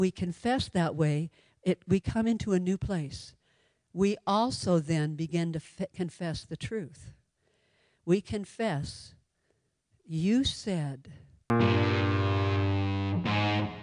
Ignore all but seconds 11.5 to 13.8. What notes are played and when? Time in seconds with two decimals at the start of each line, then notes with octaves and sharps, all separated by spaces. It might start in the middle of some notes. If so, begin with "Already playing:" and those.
Already playing: A#2
11.60 G2
13.25 G#2